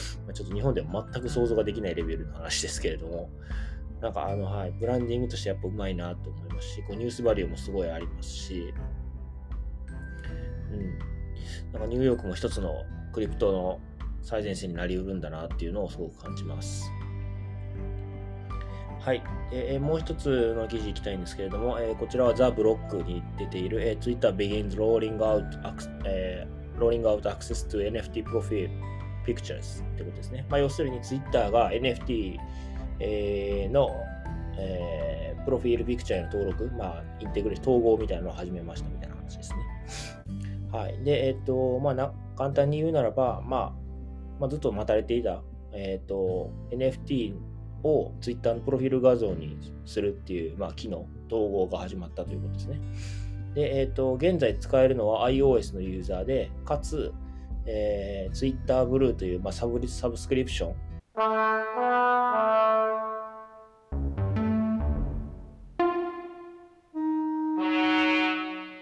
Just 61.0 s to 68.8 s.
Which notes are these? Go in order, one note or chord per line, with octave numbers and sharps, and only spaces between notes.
A3
B3
A3
C#2
G2
A3
D2
F#1
F4
D#4
F#3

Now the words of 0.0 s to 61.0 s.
まあ、ちょっと日本では全く想像ができないレベルの話ですけれども、なんかあの、はい、ブランディングとしてやっぱうまいなと思いますし、こうニュースバリューもすごいありますし、うん。なんかニューヨークも一つのクリプトの最前線になりうるんだなっていうのをすごく感じます。はい。えー、もう一つの記事いきたいんですけれども、えー、こちらはザ・ブロックに出ている、えー、Twitter begins rolling out, え、rolling out access to NFT profile pictures ってことですね。まあ、要するに Twitter が NFT、えー、の、えー、プロフィールピクチャーへの登録、まあ、インテグレーション、統合みたいなのを始めましたみたいな話ですね。はい。で、えっ、と、まあな、簡単に言うならば、まあ、まあ、ずっと待たれていた、えっ、ー、と、NFT を Twitter のプロフィール画像にするっていう、まあ、機能、統合が始まったということですね。で、えっ、ー、と、現在使えるのは iOS のユーザーで、かつ、えー、Twitter Blue という、まあ、サブサブスクリプション